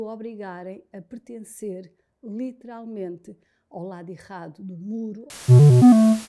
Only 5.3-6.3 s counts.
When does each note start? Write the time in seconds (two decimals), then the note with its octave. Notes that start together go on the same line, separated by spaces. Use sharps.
5.48 B2
5.59 D3
5.70 B2
5.82 B3
5.92 A3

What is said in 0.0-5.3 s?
o obrigarem a pertencer literalmente ao lado errado do muro,